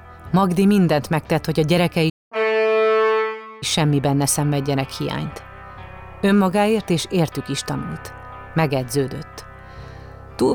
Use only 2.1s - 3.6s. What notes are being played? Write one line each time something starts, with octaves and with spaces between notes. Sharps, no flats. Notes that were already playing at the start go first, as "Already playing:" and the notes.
A3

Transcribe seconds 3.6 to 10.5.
semmiben ne szenvedjenek hiányt. Önmagáért és értük is tanult. Megedződött. Túl